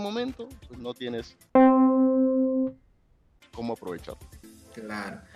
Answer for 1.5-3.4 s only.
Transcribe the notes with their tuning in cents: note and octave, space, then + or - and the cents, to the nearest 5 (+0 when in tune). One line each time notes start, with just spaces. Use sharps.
C4 +0 C5 +0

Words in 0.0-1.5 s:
momento, pues no tienes